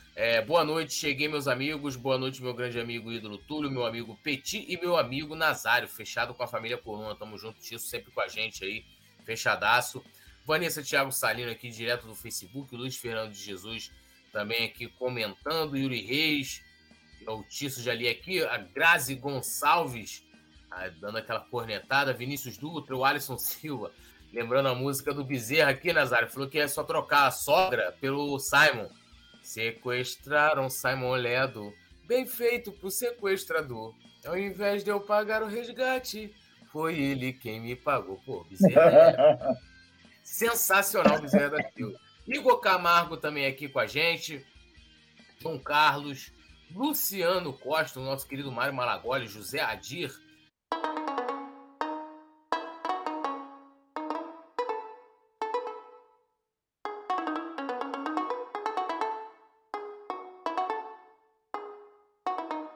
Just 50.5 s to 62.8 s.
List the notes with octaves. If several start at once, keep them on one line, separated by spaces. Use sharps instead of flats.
E4
D#4
D#4
C#4
B3
C#4
D#4
E4
E4
F#4
D#4
C#4
D#4
D#4
E4
B4
A4
A4
B4
A4
G#4
F#4
E4
D#4
E4
C#4
B3
C#4
C#4
D#4
F#4
B4
G#4
A4
F#4
E4
A4
G#4
F#4
E4
F#4
A4
G#4
F#4
E4
D#4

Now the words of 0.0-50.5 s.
É, boa noite, cheguei, meus amigos. Boa noite, meu grande amigo ídolo Túlio, meu amigo Petit e meu amigo Nazário, fechado com a família Coluna. Tamo junto, Tisso, sempre com a gente aí, fechadaço. Vanessa Thiago Salino aqui, direto do Facebook. Luiz Fernando de Jesus também aqui comentando. Yuri Reis, o Tisso já li aqui. A Grazi Gonçalves, ah, dando aquela cornetada. Vinícius Dutra, o Alisson Silva. Lembrando a música do Bezerra aqui, Nazário, falou que é só trocar a sogra pelo Simon. Sequestraram Simon Ledo. Bem feito pro sequestrador. Ao invés de eu pagar o resgate, foi ele quem me pagou. Pô, Bezerra é sensacional, Bezerra da Silva. Igor Camargo também aqui com a gente. João Carlos. Luciano Costa, o nosso querido Mário Malagoli, José Adir,